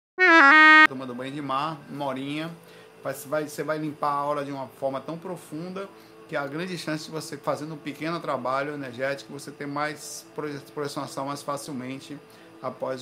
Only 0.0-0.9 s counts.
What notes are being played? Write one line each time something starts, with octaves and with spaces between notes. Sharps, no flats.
F#4
E4
C#4
D#4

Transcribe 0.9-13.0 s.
tomando banho de mar, uma horinha, você vai, limpar a aura de uma forma tão profunda que há grande chance de você, fazendo um pequeno trabalho energético, você ter mais projeção astral mais facilmente após